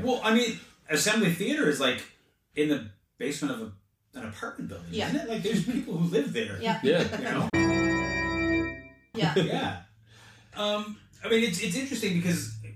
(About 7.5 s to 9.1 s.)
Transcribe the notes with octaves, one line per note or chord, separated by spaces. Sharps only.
C2 F#2 E4 A#6 D7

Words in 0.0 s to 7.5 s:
Well, I mean, Assembly Theater is like in the basement of a, an apartment building, Yeah. isn't it? Like there's people who live there. Yeah. Yeah. You know?